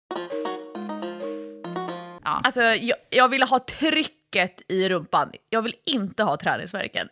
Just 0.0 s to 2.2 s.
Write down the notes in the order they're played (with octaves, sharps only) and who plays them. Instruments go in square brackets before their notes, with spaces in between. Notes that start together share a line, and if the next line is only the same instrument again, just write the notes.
[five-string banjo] F#4
F3 F4
[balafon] D#4 A#4 C#5
[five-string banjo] F#3 F#4
[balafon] G#3 [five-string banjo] F4
[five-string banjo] D#4
F3 F4
[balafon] D#4 A#4 C#5
[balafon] F3 [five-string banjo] F4
[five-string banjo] F#4
F3 F4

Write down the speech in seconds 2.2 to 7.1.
Ja. Alltså, jag, jag ville ha trycket i rumpan. Jag vill inte ha träningsverken.